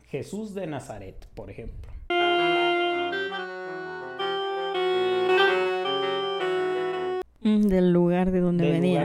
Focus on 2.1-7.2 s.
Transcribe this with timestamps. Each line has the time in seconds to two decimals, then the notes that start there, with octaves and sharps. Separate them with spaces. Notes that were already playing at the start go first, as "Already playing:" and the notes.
Already playing: F4
2.18 G#2
2.36 E3
2.55 D#3
2.72 D#3
2.91 F#2
3.09 F#3 G4
3.27 F#3 G4
3.37 F#4
3.45 F#3
3.64 E3
3.82 E2
4.00 C3
4.18 F3 G4
4.37 F3
4.56 F3
4.73 F3 F#4
4.92 A#2
5.10 F3
5.29 E2 F#4
5.38 G4
5.47 F#3 F#4
5.66 F#3
5.83 C#3 G4
6.02 F#3
6.21 F#3
6.38 E3 F#4
6.56 G#2
6.74 E3
6.93 F2 F#4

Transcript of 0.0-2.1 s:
Jesús de Nazaret, por ejemplo.